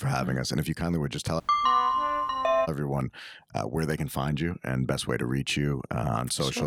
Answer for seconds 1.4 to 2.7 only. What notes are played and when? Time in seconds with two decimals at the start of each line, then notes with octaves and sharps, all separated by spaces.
1.49 D6
1.65 B3 C6
1.97 D4
2.29 C4 C6
2.45 E5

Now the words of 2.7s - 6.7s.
everyone uh, where they can find you and best way to reach you uh, on social,